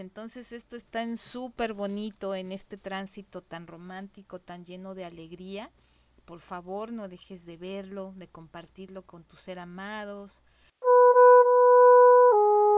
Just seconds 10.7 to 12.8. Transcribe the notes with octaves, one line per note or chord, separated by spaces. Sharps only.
B4
B4
B4
G#4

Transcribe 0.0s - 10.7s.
Entonces esto está en súper bonito en este tránsito tan romántico, tan lleno de alegría. Por favor, no dejes de verlo, de compartirlo con tus ser amados,